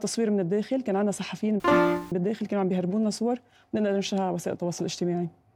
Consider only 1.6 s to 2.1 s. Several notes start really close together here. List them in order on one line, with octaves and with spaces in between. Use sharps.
F4 D4 F3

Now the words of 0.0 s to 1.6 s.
تصوير من الداخل كان عندنا صحفيين